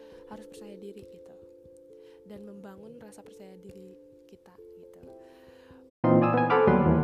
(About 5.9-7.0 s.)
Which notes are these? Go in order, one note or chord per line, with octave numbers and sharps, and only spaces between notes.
A#2 E3 C4 D#4 F4 C6
D5 G#5 D#6 E6
B3 G#5
A4 C5 F#5 B5 D6 F6
D#2 F#3 G3 B3 B4 C6
D#2 E3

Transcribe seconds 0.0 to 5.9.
harus percaya diri gitu. Dan membangun rasa percaya diri kita gitu.